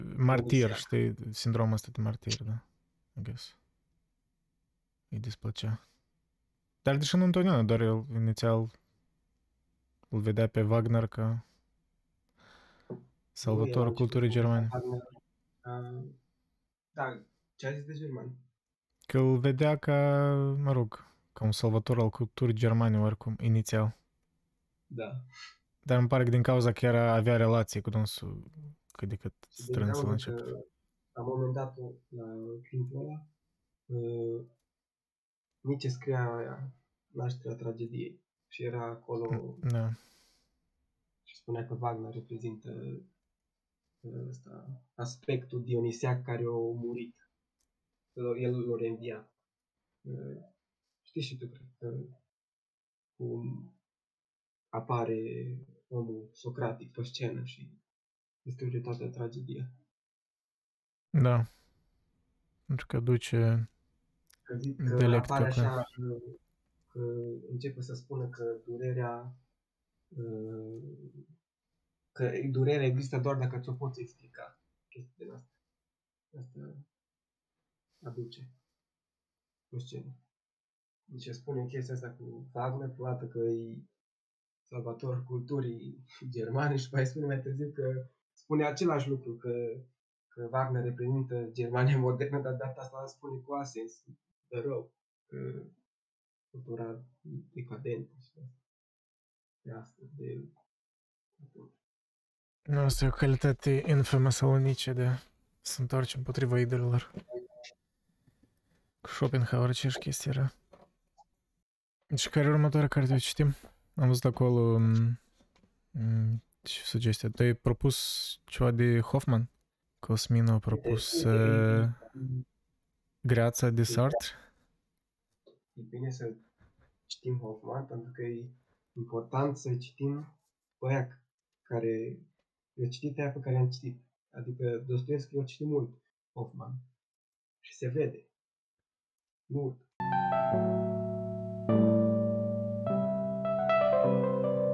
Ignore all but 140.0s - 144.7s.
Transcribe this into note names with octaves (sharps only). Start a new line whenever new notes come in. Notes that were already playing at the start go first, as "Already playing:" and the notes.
Already playing: C3 F#3 A5
G5
E5
A2 F#3
A2 G3 D5
C3 G3 E5
E5
F#5
E5
D5
C5
C3 G3 B4
C5
D5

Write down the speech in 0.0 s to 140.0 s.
martir, polițiac. știi, sindromul ăsta de martir, da. I guess. Îi displăcea. Dar deși nu întotdeauna, doar el inițial îl vedea pe Wagner ca salvatorul Nu, culturii era germane. Wagner, uh, Da, ce a zis de germani? Că îl vedea ca, mă rog, ca un salvator al culturii germane, oricum, inițial. Da. Dar îmi pare că din cauza că era, avea relație cu dânsul cât de cât Din strâns la cauza început. că la un moment dat la clipul ăla uh, Nietzsche scria aia, nașterea tragediei și era acolo Da. și spunea că Wagner reprezintă uh, ăsta, aspectul dionisiac care a murit. El- El l-a reînviat. Uh, Știi și tu, cred că, cum apare omul socratic pe scenă și distruge toată tragedia. Da. Pentru că duce... Că zic că Dialectul apare că- așa că, că începe să spună că durerea uh, că durerea există doar dacă ți-o poți explica. Chestii din asta. Asta aduce pe scenă. Deci spune chestia asta cu Wagner, prima dată că e salvator culturii germane și mai spune mai târziu că spune același lucru, că, că Wagner reprezintă Germania modernă, dar de data asta spune cu asens de rău, că cultura decadentă și de asta, de Nu, asta e o calitate infamă salonice de să întoarce împotriva idolilor. Cu Schopenhauer ce chestia era. Și care e următoarea carte o citim? Am văzut acolo m, m, ce sugestia. Tu ai propus ceva de Hoffman? Cosmin a propus uh, Greața de Sartre. e bine să citim Hoffman, pentru că e important să citim pe aia care eu citit aia pe care am citit. Adică Dostoevski eu citit mult Hoffman. Și se vede. Mult.